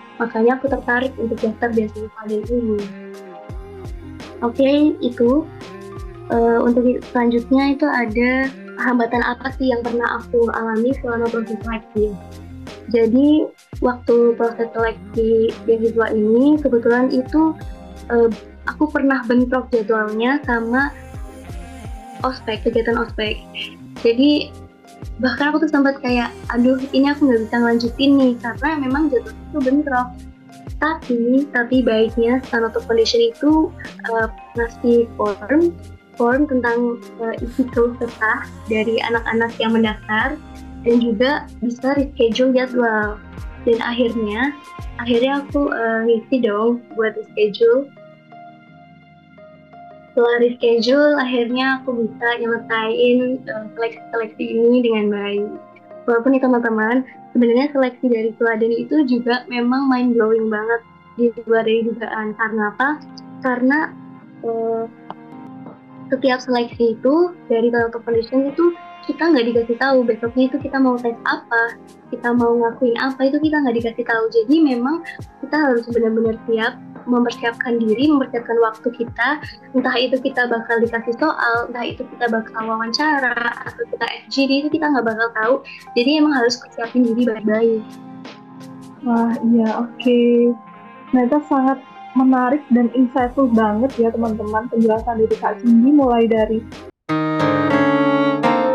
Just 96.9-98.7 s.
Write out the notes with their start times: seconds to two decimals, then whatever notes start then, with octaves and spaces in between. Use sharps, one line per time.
97.09 D#3 D#4
97.39 G#2 D3
97.70 A3 C#4 G#4
98.43 A#3 C4 D#4 A4